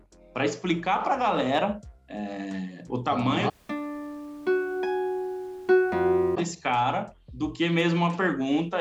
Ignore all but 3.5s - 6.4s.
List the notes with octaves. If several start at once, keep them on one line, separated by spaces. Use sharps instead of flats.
D4
F#4
G#5
F#4
F2